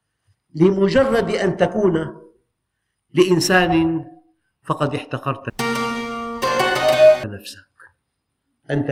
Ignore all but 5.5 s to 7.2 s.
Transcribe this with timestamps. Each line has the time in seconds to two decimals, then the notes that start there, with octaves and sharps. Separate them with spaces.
5.59 A#3 A#4
5.75 A#3 A#4
6.42 F#3 A#3 C4 D4 C5
6.59 F#4 F#5
6.75 D#4 D#5
6.88 F#5
6.92 D#4 D#5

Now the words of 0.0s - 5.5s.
لمجرد أن تكون لإنسان فقد احتقرت